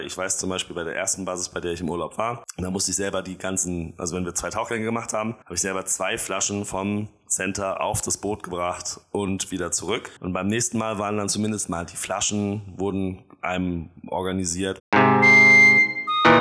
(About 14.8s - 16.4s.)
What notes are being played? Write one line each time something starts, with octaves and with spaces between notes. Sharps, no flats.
G#2 C3
C7
D#6
A#2 D#3 E3